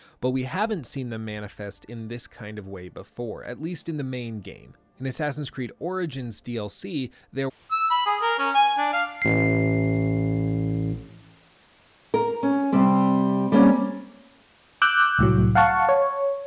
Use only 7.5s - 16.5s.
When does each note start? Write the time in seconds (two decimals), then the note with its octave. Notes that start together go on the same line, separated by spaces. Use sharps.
7.71 E6
7.91 B5
8.06 G#4
8.22 A#4
8.39 C#4
8.54 G#5
8.78 D4
8.93 F5
9.22 A1 C7
12.14 A#4
12.43 C#4
12.72 C3 G3 C4
13.52 G3 A#3 C4 C#4
14.82 D6 E6 F#6 G6
15.19 C2 A2 F#3
15.55 F5 F#5 A5 C#6
15.89 C#5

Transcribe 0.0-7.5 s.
but we haven't seen them manifest in this kind of way before, at least in the main game. In Assassin's Creed Origins DLC, there